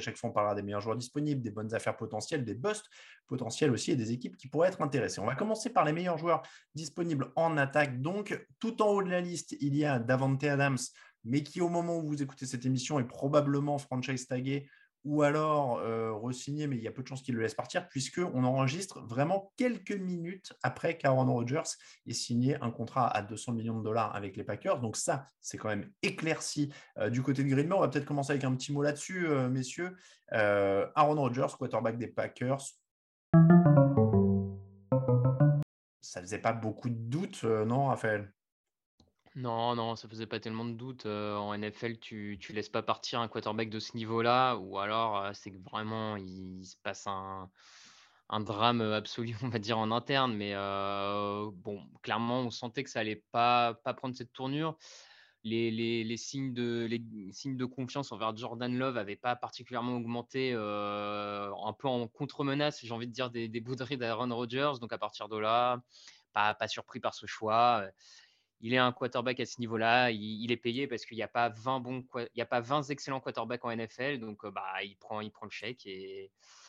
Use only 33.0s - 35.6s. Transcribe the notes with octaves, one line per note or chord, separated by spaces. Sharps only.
E3
F3
D3
C#3
A2
G2
C3
B2
C3
D3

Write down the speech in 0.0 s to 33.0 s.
À chaque fois, on parlera des meilleurs joueurs disponibles, des bonnes affaires potentielles, des busts potentiels aussi et des équipes qui pourraient être intéressées. On va commencer par les meilleurs joueurs disponibles en attaque. Donc, tout en haut de la liste, il y a Davante Adams, mais qui au moment où vous écoutez cette émission est probablement franchise tagué ou alors euh, re-signé, mais il y a peu de chances qu'il le laisse partir, puisqu'on enregistre vraiment quelques minutes après qu'Aaron Rodgers ait signé un contrat à 200 millions de dollars avec les Packers. Donc ça, c'est quand même éclairci euh, du côté de Green Bay. On va peut-être commencer avec un petit mot là-dessus, euh, messieurs. Euh, Aaron Rodgers, quarterback des Packers,